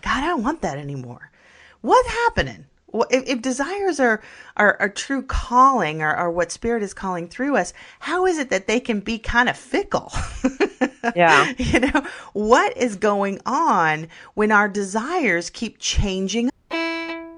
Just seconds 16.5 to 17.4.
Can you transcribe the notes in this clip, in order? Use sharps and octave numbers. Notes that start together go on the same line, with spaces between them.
E4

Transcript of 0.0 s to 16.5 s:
god i don't want that anymore. What's happening? If, if desires are, are are true calling or, or what spirit is calling through us how is it that they can be kind of fickle? Yeah. you know what is going on when our desires keep changing